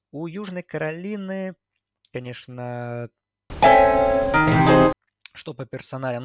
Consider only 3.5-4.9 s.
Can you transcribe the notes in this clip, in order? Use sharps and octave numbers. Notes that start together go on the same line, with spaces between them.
C4 C#4 A4 E5 G#5
D#3
C3 E3
D#4 G#4 C5